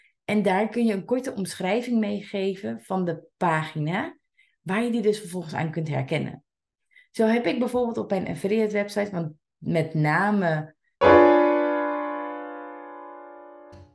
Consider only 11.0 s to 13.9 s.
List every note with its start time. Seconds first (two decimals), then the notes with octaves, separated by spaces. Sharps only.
11.01 D4 F4 G#4 B4 C#5